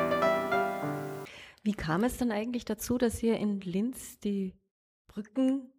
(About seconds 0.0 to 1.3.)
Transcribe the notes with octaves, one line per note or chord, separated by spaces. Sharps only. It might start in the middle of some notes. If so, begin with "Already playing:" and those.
Already playing: E2 G3 D5
D5
G3 E5
G3 F5
D3